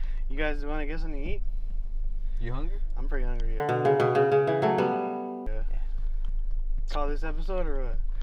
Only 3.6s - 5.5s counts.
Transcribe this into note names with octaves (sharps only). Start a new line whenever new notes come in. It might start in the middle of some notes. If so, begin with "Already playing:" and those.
Already playing: D3
B2
C#3
B2
C#3
C#3
E3
F#3 A3
G3 B3